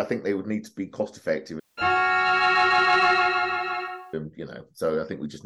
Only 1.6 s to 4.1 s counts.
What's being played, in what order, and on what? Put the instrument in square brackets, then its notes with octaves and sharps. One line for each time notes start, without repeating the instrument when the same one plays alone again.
[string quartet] F#4 G#5 E6 F6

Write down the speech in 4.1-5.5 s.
and you know, so I think we just